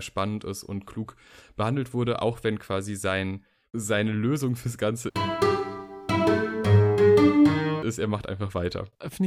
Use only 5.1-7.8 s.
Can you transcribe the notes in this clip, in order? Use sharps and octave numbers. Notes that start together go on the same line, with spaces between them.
E4
G4
E4
A3
G#2
G#3
D4
D#3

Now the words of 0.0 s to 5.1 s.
spannend ist und klug behandelt wurde, auch wenn quasi sein seine Lösung fürs Ganze